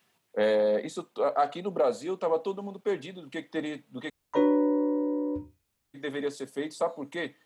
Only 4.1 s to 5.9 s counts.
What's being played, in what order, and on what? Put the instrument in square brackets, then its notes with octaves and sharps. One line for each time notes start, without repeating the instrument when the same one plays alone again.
[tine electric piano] D4 F#4 B4 C#5 A#5 B5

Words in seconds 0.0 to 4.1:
é, isso aqui no Brasil estava todo mundo perdido do que, que teria, do que,